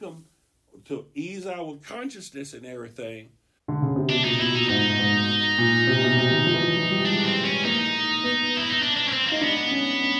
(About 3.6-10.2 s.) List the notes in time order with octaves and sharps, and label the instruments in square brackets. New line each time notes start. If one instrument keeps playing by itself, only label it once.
[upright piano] D3
C#3
C3
[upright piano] B2 [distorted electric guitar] D4
[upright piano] A#2 [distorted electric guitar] D#4
[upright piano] B2 [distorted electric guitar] E4
[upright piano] A#2 [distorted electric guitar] D#4
[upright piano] G#2 [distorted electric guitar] D#4
[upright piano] G#2
A#2
C3
B2
C3
D#3
F3
E3
F3
F3
G3
[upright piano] G#3 [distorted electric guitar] D4
[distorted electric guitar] C4
C#4
[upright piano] A#3 [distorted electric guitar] D#4
[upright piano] B3
[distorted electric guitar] E4
D#4
D4
D4
C#4
C4
A#3
[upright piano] D#4
[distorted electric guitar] B3 [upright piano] D4
[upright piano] C#4
C#4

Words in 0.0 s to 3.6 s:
them to ease our consciousness and everything,